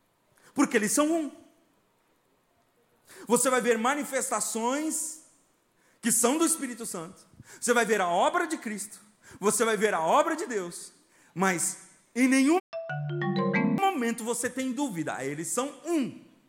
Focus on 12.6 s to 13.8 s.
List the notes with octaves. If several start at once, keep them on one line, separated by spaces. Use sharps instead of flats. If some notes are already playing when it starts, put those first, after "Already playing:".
E5
D3 F#5
F4
F#3 G3 G5 C#6
A#4 C5 C#5 C6
E3 G#3 A3 B3 C#4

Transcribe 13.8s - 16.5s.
momento você tem dúvida, eles são um.